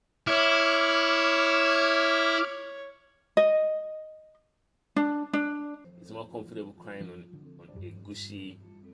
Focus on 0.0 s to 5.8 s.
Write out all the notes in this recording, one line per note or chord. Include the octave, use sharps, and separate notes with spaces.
E4 C#5 D6 F6
D#5
D4
D4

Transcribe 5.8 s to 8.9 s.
it's more comfortable crying on, on a gushy